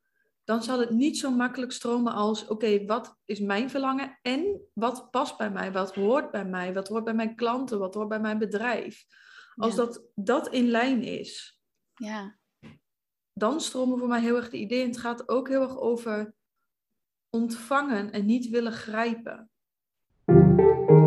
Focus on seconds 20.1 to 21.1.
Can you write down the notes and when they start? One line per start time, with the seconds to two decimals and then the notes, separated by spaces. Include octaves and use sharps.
20.28 E2 C3 D#3 F#3 F4 G4
20.59 G4 A4
20.88 D#3 G#4 A#4